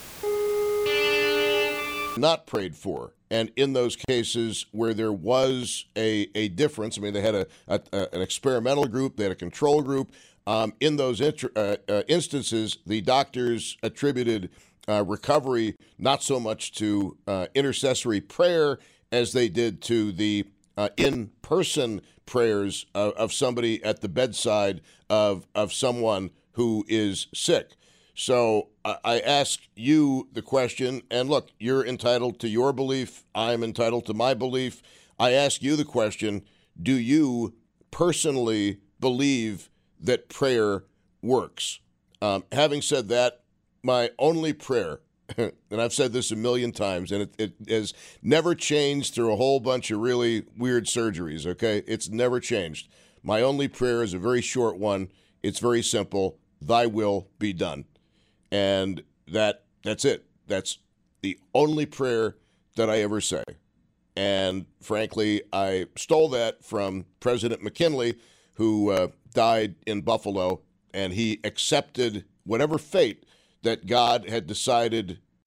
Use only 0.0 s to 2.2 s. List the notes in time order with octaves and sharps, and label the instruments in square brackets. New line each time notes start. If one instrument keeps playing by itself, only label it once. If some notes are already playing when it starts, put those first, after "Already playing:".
[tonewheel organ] G#4
[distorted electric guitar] D4
[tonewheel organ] D6